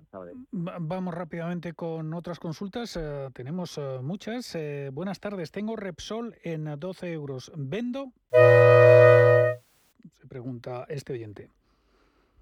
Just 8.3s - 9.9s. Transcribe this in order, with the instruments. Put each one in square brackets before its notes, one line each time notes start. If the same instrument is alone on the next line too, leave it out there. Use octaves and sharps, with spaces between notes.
[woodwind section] A#2 B4 D#5